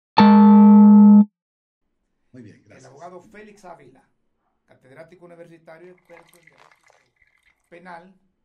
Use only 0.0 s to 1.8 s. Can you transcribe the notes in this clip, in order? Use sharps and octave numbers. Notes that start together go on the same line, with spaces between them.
G#3 A#4 A5